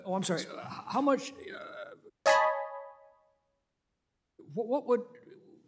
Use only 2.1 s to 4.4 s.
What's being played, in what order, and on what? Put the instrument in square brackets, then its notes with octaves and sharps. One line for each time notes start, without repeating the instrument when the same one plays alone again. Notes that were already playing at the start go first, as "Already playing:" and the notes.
[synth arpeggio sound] C#5 D#5 G#5 A5 B5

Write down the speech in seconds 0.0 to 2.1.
Oh, I'm sorry, how much, uh,